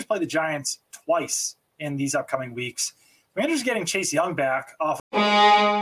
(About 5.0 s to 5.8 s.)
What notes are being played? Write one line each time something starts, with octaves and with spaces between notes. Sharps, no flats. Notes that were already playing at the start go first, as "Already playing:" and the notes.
G#3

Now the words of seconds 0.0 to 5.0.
play the Giants twice in these upcoming weeks Commanders getting Chase Young back off